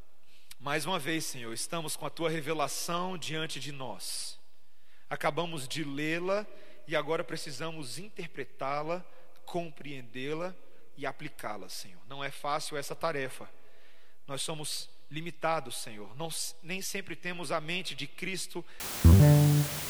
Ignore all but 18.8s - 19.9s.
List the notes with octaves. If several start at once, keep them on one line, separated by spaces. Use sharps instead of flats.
E2
G2
D3